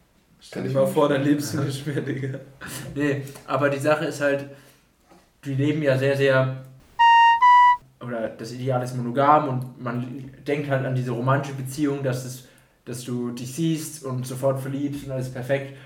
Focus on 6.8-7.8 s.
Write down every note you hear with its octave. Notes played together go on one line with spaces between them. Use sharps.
A#5
B5